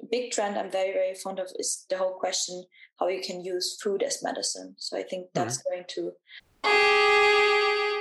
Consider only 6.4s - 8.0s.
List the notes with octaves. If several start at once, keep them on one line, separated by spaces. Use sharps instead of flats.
G4 G#4